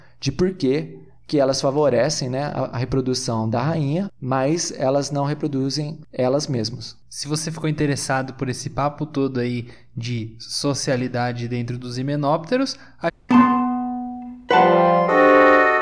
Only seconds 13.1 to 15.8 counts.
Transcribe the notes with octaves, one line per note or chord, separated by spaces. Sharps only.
B3 A5 C6
F3 G3 F4 B4 F#5 A5 C6
D4 F#4 G4 A4 C5 D#5